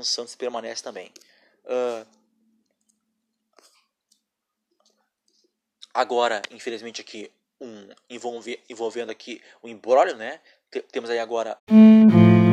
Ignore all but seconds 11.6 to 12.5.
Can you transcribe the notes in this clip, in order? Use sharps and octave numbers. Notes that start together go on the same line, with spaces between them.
A3
A2 F3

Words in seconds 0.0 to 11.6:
Santos permanece também. Uh, agora, infelizmente aqui um envolve, envolvendo aqui o um embrólio, né? Temos aí agora